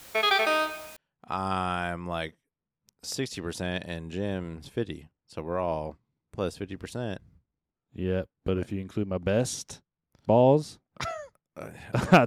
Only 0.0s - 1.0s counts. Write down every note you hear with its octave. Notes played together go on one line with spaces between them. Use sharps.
A3
G#4
G4
A3
D#4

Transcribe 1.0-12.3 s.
I'm like sixty percent, and Jim's fifty. So we're all plus fifty percent. Yeah, but if you include my best balls, I'll